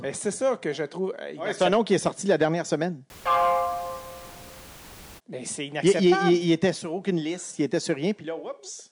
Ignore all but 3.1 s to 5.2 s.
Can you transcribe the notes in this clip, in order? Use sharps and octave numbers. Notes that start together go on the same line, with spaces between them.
C5 F5 G#5 C6 D6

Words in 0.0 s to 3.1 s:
ben, c'est ça que je trouve. euh, Ouais, c'est un nom qui est sorti la dernière semaine.